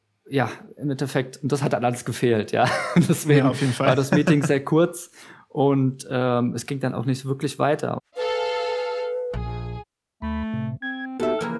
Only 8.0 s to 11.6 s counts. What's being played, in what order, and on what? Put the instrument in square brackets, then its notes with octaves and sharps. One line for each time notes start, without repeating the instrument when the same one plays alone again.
[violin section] G#4 A4 F5 [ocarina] B4
[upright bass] A#1 [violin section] G#4
[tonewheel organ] D2 B5 [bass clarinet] A3
[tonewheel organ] A2 C3
[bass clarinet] C4 [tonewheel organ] G#6
[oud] D#2 E5 [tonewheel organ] B3 F#4 G4 [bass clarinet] A4
[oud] C#3 E3 A#3 [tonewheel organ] F3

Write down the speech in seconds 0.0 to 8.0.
ja, im Endeffekt, und das hat dann alles gefehlt, ja. Deswegen ja, war das Meeting sehr kurz und ähm, es ging dann auch nicht wirklich weiter.